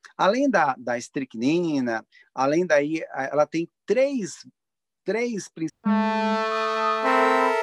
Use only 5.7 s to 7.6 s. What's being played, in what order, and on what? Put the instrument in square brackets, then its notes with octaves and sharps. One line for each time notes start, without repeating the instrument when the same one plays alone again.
[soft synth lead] G#3 [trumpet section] A3
[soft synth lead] D#6
[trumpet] C4 [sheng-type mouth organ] A4 A#4 E5 [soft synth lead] B5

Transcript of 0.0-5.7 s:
Além da, da estricnina, além daí, ela tem três, três